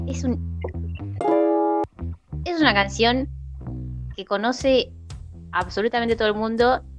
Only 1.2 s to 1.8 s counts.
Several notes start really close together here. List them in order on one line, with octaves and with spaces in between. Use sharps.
F5 G#4 E4 D5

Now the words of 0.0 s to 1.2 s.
Es, un,